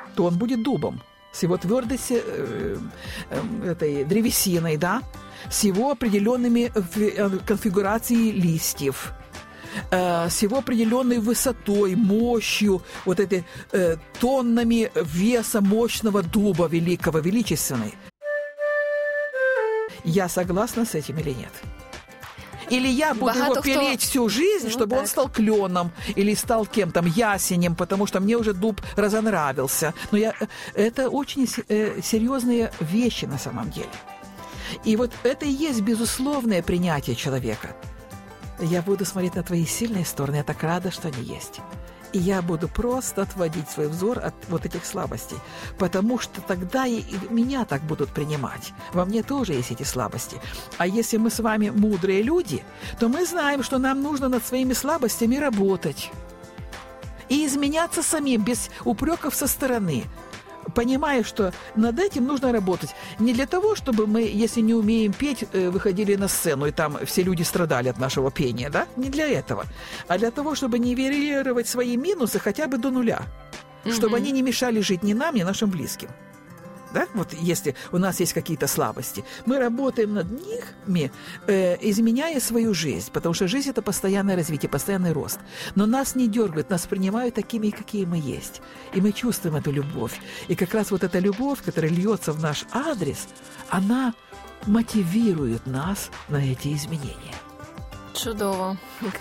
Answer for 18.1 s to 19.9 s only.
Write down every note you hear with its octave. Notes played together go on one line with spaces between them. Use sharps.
D5
D5
C5
A4